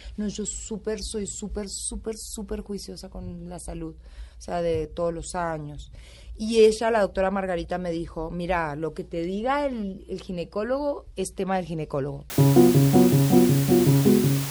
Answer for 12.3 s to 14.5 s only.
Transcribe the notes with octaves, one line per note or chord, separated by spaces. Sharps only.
C#3
F#3 B3 F4
C#3
F#3 B3 F4
C#3
F#3 B3 F4
C#3
F#3 B3 F4
C#3
G#3 B3 F#4
C#3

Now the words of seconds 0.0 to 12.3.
No, yo súper, soy súper, súper, súper juiciosa con la salud. O sea, de todos los años. Y ella, la doctora Margarita, me dijo, mira, lo que te diga el, el ginecólogo es tema del ginecólogo.